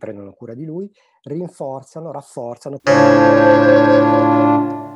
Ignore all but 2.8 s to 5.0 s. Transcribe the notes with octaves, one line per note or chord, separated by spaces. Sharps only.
A2 C#3 D4 F4 C5 C#5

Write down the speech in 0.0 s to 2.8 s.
prendono cura di lui, rinforzano, rafforzano,